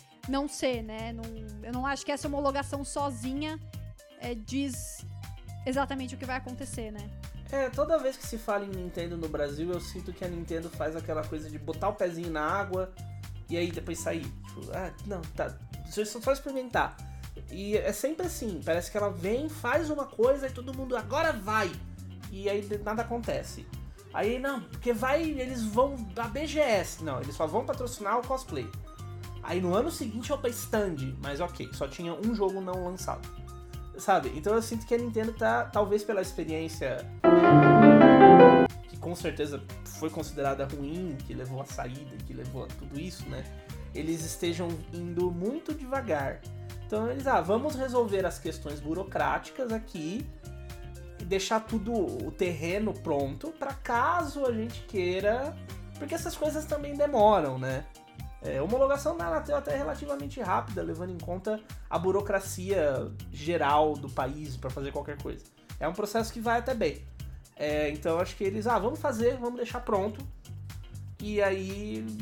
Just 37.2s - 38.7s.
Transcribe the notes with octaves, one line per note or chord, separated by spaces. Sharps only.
F3 E4
F4
D3
F4
A3
D4
C4 E4
G4
F3
B4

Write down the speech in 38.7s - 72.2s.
que com certeza foi considerada ruim, que levou a saída, que levou a tudo isso, né? Eles estejam indo muito devagar. Então eles, ah, vamos resolver as questões burocráticas aqui e deixar tudo o terreno pronto para caso a gente queira, porque essas coisas também demoram, né? É, homologação na Anatel até relativamente rápida, levando em conta a burocracia geral do país para fazer qualquer coisa. É um processo que vai até bem. É, então acho que eles, ah, vamos fazer, vamos deixar pronto. E aí,